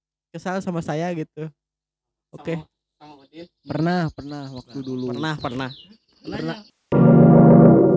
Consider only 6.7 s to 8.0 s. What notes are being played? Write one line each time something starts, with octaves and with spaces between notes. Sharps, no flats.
C#3 E3 F#3 G3 A#3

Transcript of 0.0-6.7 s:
kesal sama saya gitu oke Sama Udin. Pernah, pernah waktu dulu. Pernah, pernah. Pernah.